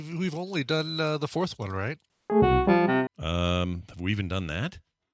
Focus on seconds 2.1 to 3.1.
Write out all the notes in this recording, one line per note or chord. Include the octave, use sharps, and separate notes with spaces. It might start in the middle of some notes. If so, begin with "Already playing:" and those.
A3 G#4
C2 F#4
F3 G3
C3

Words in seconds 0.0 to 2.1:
We've only done uh, the fourth one, right?